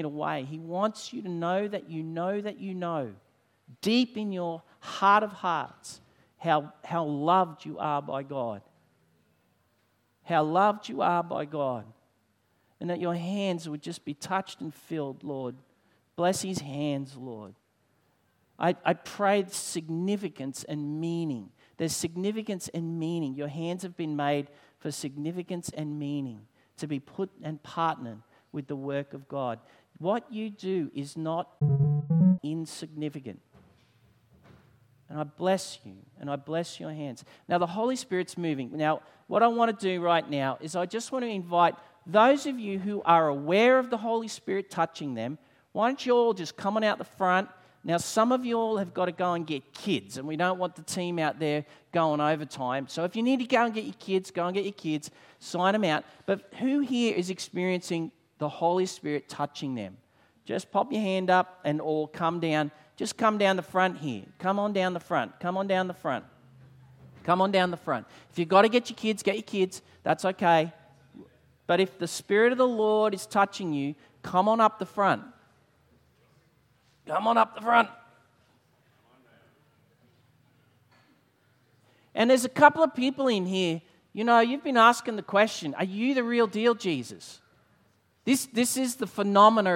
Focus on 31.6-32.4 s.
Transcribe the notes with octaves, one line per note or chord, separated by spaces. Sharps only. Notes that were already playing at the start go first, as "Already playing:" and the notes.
D3
C#3
C#3
D3
E3
F#3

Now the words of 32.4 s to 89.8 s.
insignificant. And I bless you, and I bless your hands. Now, the Holy Spirit's moving. Now, what I want to do right now is I just want to invite those of you who are aware of the Holy Spirit touching them, why don't you all just come on out the front? Now, some of you all have got to go and get kids, and we don't want the team out there going overtime. So, if you need to go and get your kids, go and get your kids sign them out. But who here is experiencing the Holy Spirit touching them? Just pop your hand up and all come down. Just come down the front here. Come on down the front. Come on down the front. Come on down the front. If you've got to get your kids, get your kids. That's okay. But if the Spirit of the Lord is touching you, come on up the front. Come on up the front. And there's a couple of people in here you know, you've been asking the question are you the real deal, Jesus? This, this is the phenomena